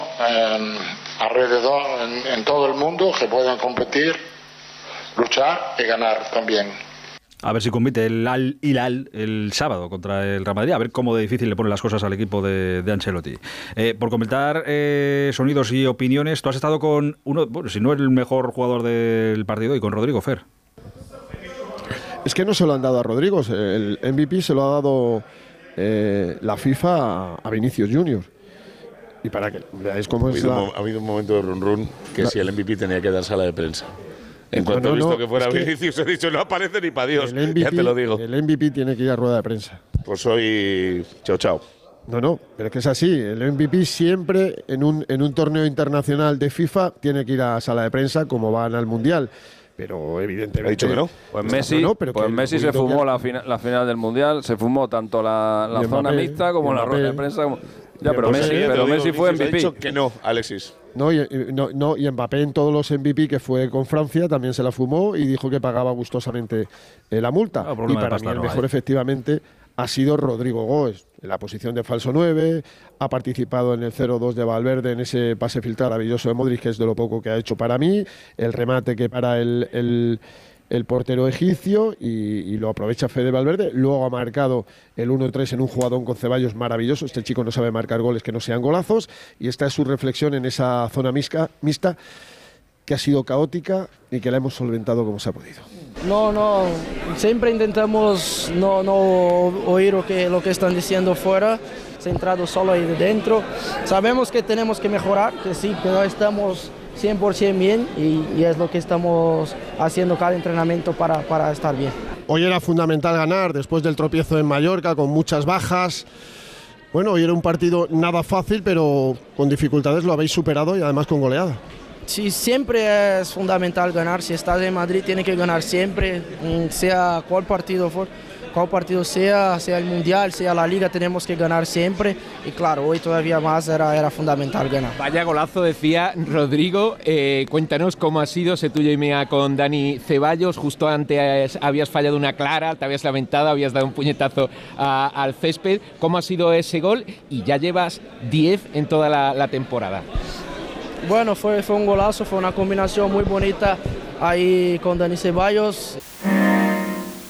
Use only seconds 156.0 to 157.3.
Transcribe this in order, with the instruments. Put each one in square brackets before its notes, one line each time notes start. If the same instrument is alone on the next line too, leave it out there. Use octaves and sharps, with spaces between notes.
[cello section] F#3 G3 A#3 C4 D#4 F4